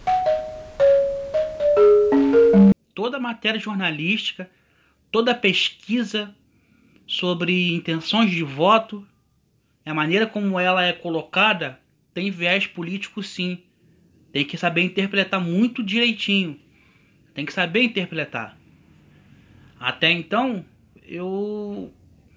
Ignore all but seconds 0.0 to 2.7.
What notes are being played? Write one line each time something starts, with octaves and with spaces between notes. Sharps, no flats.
F#5
D#5
C#5
D#5
D5
G#4
C#4
A#4
G3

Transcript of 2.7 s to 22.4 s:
Toda matéria jornalística, toda pesquisa sobre intenções de voto, a maneira como ela é colocada tem viés político sim. Tem que saber interpretar muito direitinho. Tem que saber interpretar. Até então, eu